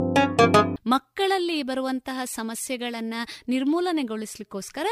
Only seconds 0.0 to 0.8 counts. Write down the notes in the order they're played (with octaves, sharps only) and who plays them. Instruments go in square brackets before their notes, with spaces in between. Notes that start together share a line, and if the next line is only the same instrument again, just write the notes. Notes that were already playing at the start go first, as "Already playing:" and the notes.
Already playing: [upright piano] G2 F3 C4
[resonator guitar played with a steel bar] C#4
[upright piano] G2 F3 C4 [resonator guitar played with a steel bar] A#3
[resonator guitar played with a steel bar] G#3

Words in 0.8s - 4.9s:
ಮಕ್ಕಳಲ್ಲಿ ಬರುವಂತಹ ಸಮಸ್ಯೆಗಳನ್ನ ನಿರ್ಮೂಲನೆಗೊಳಿಸ್ಲಿಕ್ಕೋಸ್ಕರ